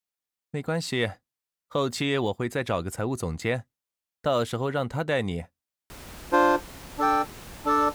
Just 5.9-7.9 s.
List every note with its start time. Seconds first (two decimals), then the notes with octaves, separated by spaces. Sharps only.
6.32 D4 F4 C5
6.98 D4 A4 D5 G5
7.65 D4 A4 D5